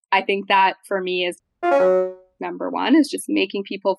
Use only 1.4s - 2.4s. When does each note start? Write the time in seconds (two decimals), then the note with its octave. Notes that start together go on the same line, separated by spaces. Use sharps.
1.63 F4
1.71 C#4
1.80 F#3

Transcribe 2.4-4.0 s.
number one is just making people